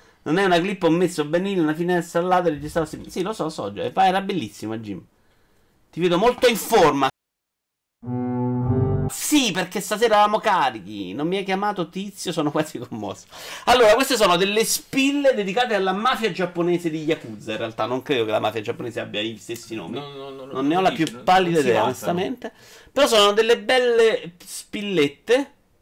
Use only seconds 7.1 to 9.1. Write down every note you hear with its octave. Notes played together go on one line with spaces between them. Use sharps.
B2
G1 C3